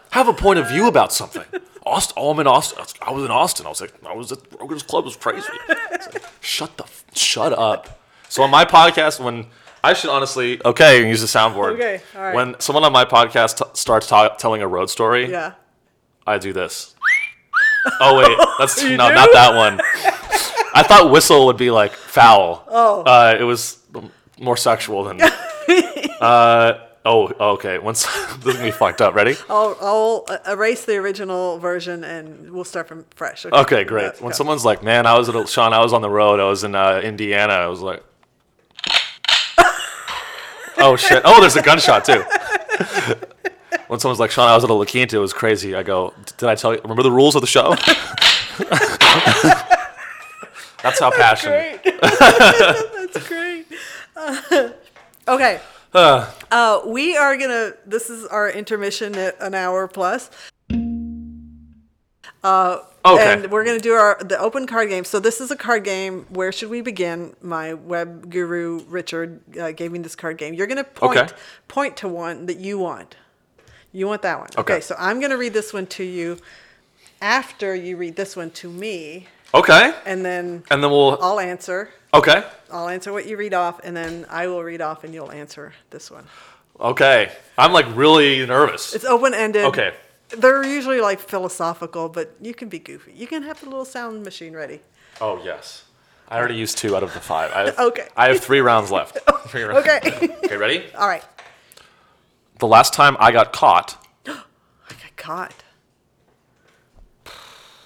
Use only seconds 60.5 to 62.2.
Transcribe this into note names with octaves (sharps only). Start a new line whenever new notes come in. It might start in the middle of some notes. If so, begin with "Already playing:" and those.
D2 A#3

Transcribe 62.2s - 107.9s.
Uh, Okay. And we're gonna do our the open card game. So this is a card game. Where should we begin? My web guru Richard uh, gave me this card game. You're gonna point Okay. point to one that you want. You want that one. Okay. So I'm gonna read this one to you. After you read this one to me, Okay. and then And then we'll. I'll answer. Okay. I'll answer what you read off, and then I will read off, and you'll answer this one. Okay. I'm like really nervous. It's open ended. Okay. They're usually like philosophical, but you can be goofy. You can have the little sound machine ready. Oh yes. I already used two out of the five. I have, Okay. I have three rounds left. Three rounds. Okay. Okay. Ready? All right. The last time I got caught. I got caught.